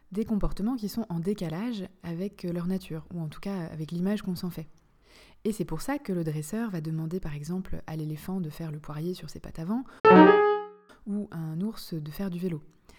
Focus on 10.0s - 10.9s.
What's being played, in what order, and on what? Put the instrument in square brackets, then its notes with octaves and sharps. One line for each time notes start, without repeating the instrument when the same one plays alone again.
[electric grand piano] A4
F#3
D#4
G4
G#4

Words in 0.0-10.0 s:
des comportements qui sont en décalage avec leur nature, ou en tout cas avec l'image qu'on s'en fait. Et c'est pour ça que le dresseur va demander par exemple à l'éléphant de faire le poirier sur ses pattes avant,